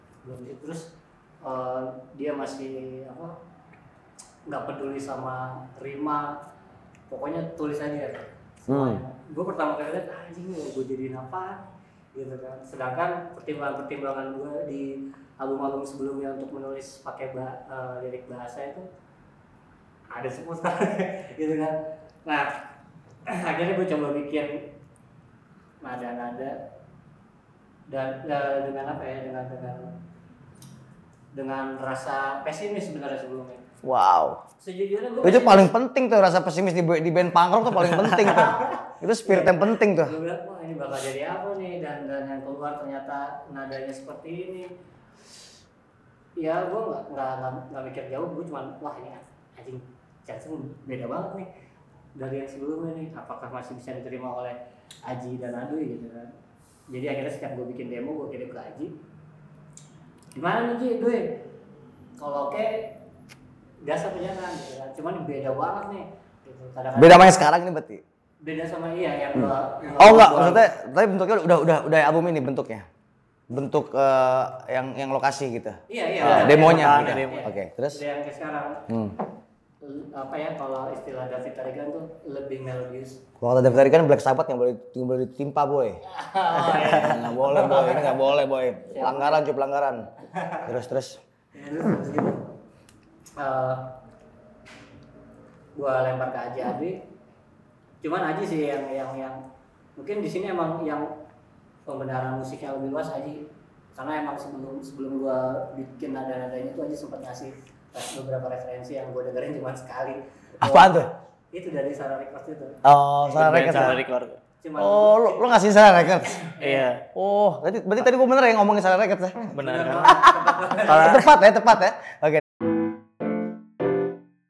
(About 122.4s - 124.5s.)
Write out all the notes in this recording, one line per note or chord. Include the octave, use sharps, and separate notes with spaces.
A2 E3 B3
F3 A3 D4
C3 F3 B3 D4